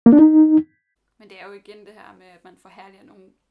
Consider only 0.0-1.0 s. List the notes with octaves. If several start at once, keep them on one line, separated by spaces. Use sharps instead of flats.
A#3
D4
D#4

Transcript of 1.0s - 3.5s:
Men det er jo igen det her med, at man forhærliger nogle